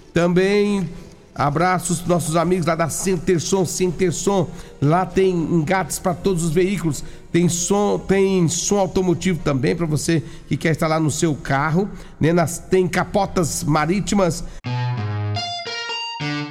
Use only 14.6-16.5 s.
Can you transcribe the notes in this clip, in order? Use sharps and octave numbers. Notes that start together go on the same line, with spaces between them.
B2
G#2
F5
A#4
A#5
D3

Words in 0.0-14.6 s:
também abraços nossos amigos lá da Centerson, Centerson. Lá tem engates para todos os veículos. Tem som, tem som automotivo também para você que quer instalar no seu carro, né? Tem capotas marítimas